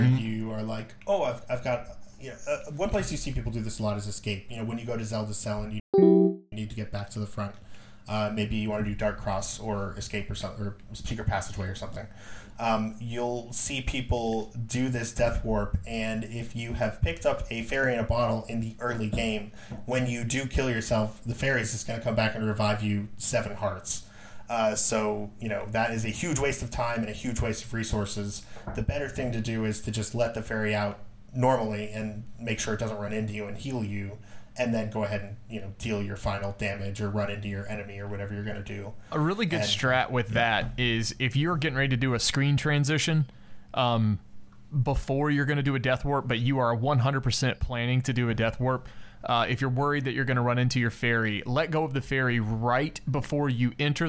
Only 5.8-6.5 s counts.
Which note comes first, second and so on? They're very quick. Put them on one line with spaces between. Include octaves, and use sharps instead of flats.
G4 F#3 E4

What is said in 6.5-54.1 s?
need to get back to the front, uh, maybe you want to do Dark Cross or Escape or something, or Secret Passageway or something. Um, you'll see people do this Death Warp, and if you have picked up a fairy in a bottle in the early game, when you do kill yourself, the fairy is just going to come back and revive you seven hearts. Uh, so, you know, that is a huge waste of time and a huge waste of resources. The better thing to do is to just let the fairy out normally and make sure it doesn't run into you and heal you and then go ahead and you know deal your final damage or run into your enemy or whatever you're going to do. A really good and, strat with yeah. that is if you're getting ready to do a screen transition um, before you're going to do a death warp, but you are 100% planning to do a death warp. Uh, if you're worried that you're going to run into your fairy, let go of the fairy right before you enter